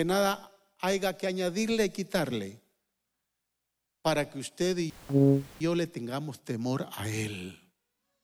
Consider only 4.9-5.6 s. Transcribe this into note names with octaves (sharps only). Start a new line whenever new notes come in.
C#3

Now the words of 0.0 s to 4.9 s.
nada haya que añadirle y quitarle, para que usted y